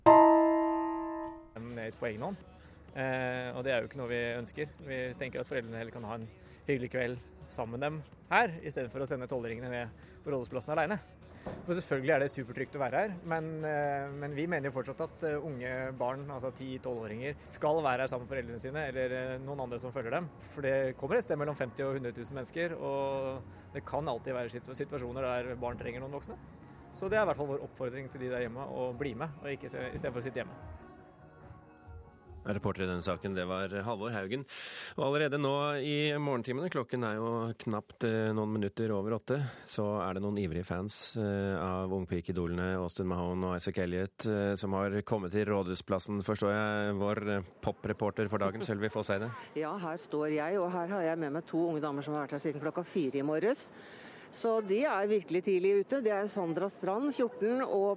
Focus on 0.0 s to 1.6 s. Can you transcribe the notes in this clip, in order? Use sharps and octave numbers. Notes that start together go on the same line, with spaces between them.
E4 D#5 A5 A#5 C6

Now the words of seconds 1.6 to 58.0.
dem ned på egen hånd. Eh, og det er jo ikke noe vi ønsker. Vi tenker at foreldrene heller kan ha en hyggelig kveld sammen med dem her, istedenfor å sende tolvåringene ned på Rådhusplassen alene. For selvfølgelig er det supertrygt å være her, men, eh, men vi mener jo fortsatt at eh, unge barn, altså 10-12-åringer, skal være her sammen med foreldrene sine eller eh, noen andre som følger dem. For det kommer et sted mellom 50 og 100 000 mennesker, og det kan alltid være situasjoner der barn trenger noen voksne. Så det er i hvert fall vår oppfordring til de der hjemme å bli med, og ikke istedenfor å sitte hjemme. Reporter i denne saken, det var Halvor Haugen. Og allerede nå i morgentimene, klokken er jo knapt eh, noen minutter over åtte, så er det noen ivrige fans eh, av ungpikeidolene Austin Mahone og Isaac Elliot eh, som har kommet til Rådhusplassen, forstår jeg. Vår popreporter for dagen, Sølvi Fosseide? Ja, her står jeg, og her har jeg med meg to unge damer som har vært her siden klokka fire i morges. Så de er virkelig tidlig ute. Det er Sandra Strand, 14, og